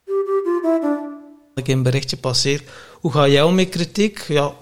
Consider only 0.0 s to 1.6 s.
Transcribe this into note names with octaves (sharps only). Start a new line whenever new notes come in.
G4
G4
F4
E4
D4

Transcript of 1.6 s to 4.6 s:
een keer een berichtje passeert. Hoe ga jij om met kritiek? Ja,